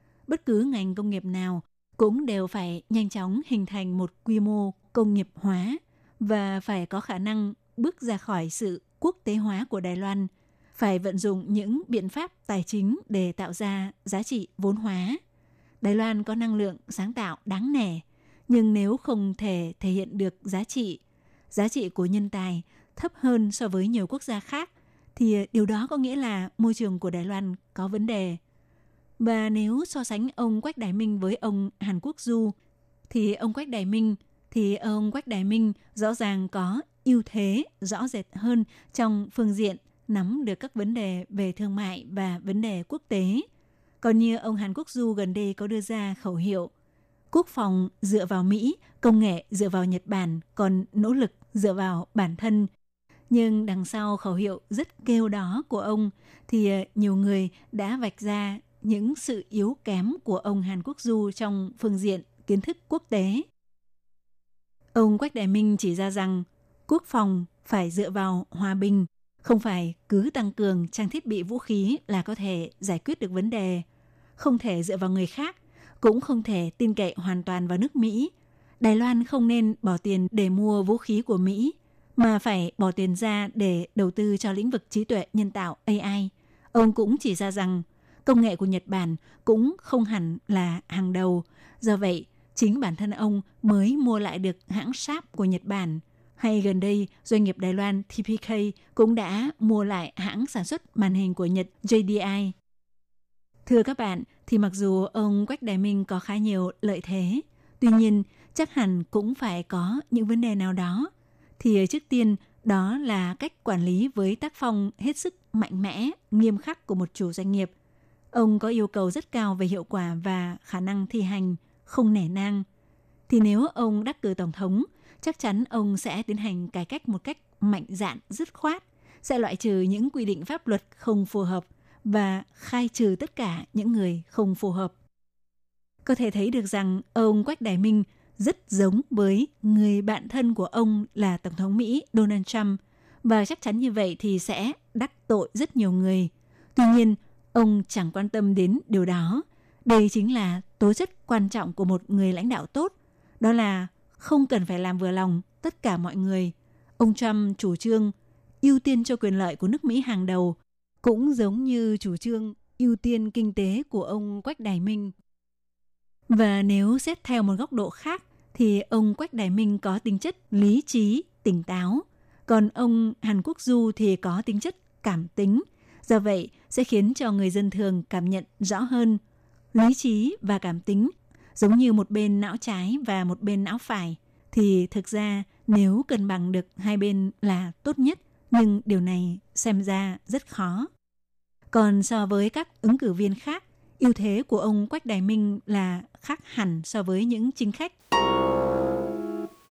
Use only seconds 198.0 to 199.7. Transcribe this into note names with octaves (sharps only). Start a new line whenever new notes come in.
C2 G#3 E4 F4 A#5 C#6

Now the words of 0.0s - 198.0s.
Bất cứ ngành công nghiệp nào cũng đều phải nhanh chóng hình thành một quy mô công nghiệp hóa và phải có khả năng bước ra khỏi sự quốc tế hóa của Đài Loan, phải vận dụng những biện pháp tài chính để tạo ra giá trị vốn hóa. Đài Loan có năng lượng sáng tạo đáng nể, nhưng nếu không thể thể hiện được giá trị, giá trị của nhân tài thấp hơn so với nhiều quốc gia khác, thì điều đó có nghĩa là môi trường của Đài Loan có vấn đề. Và nếu so sánh ông Quách Đại Minh với ông Hàn Quốc Du, thì ông Quách Đại Minh thì ông Quách Đại Minh rõ ràng có ưu thế rõ rệt hơn trong phương diện nắm được các vấn đề về thương mại và vấn đề quốc tế. Còn như ông Hàn Quốc Du gần đây có đưa ra khẩu hiệu quốc phòng dựa vào Mỹ, công nghệ dựa vào Nhật Bản, còn nỗ lực dựa vào bản thân. Nhưng đằng sau khẩu hiệu rất kêu đó của ông thì ờ, nhiều người đã vạch ra những sự yếu kém của ông Hàn Quốc Du trong phương diện kiến thức quốc tế. Ông Quách Đại Minh chỉ ra rằng quốc phòng phải dựa vào hòa bình, không phải cứ tăng cường trang thiết bị vũ khí là có thể giải quyết được vấn đề, không thể dựa vào người khác, cũng không thể tin cậy hoàn toàn vào nước Mỹ. Đài Loan không nên bỏ tiền để mua vũ khí của Mỹ, mà phải bỏ tiền ra để đầu tư cho lĩnh vực trí tuệ nhân tạo AI. Ông cũng chỉ ra rằng công nghệ của Nhật Bản cũng không hẳn là hàng đầu. Do vậy, chính bản thân ông mới mua lại được hãng sáp của Nhật Bản. Hay gần đây, doanh nghiệp Đài Loan TPK cũng đã mua lại hãng sản xuất màn hình của Nhật JDI. Thưa các bạn, thì mặc dù ông Quách Đại Minh có khá nhiều lợi thế, tuy nhiên chắc hẳn cũng phải có những vấn đề nào đó. Thì trước tiên, đó là cách quản lý với tác phong hết sức mạnh mẽ, nghiêm khắc của một chủ doanh nghiệp– Ông có yêu cầu rất cao về hiệu quả và khả năng thi hành, không nể nang. Thì nếu ông đắc cử tổng thống, chắc chắn ông sẽ tiến hành cải cách một cách mạnh dạn, dứt khoát, sẽ loại trừ những quy định pháp luật không phù hợp và khai trừ tất cả những người không phù hợp. Có thể thấy được rằng ông Quách Đại Minh rất giống với người bạn thân của ông là Tổng thống Mỹ Donald Trump và chắc chắn như vậy thì sẽ đắc tội rất nhiều người. Tuy nhiên, Ông chẳng quan tâm đến điều đó. Đây chính là tố chất quan trọng của một người lãnh đạo tốt. Đó là không cần phải làm vừa lòng tất cả mọi người. Ông Trump chủ trương ưu tiên cho quyền lợi của nước Mỹ hàng đầu, cũng giống như chủ trương ưu tiên kinh tế của ông Quách Đài Minh. Và nếu xét theo một góc độ khác, thì ông Quách Đài Minh có tính chất lý trí, tỉnh táo, còn ông Hàn Quốc Du thì có tính chất cảm tính, Do vậy, sẽ khiến cho người dân thường cảm nhận rõ hơn lý trí và cảm tính giống như một bên não trái và một bên não phải thì thực ra nếu cân bằng được hai bên là tốt nhất nhưng điều này xem ra rất khó. Còn so với các ứng cử viên khác, ưu thế của ông Quách Đài Minh là khác hẳn so với những chính khách